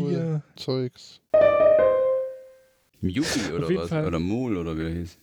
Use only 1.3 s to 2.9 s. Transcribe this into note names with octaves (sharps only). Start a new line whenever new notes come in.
D#5
D5
D#5
C5